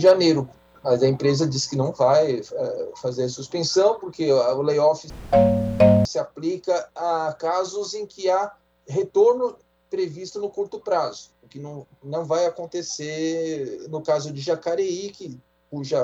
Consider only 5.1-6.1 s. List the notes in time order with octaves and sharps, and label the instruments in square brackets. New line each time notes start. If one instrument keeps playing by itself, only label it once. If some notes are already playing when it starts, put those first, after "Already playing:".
[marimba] G#2 G3 A#3 C#5 F5
G#2 G3 A#3 C5 D#5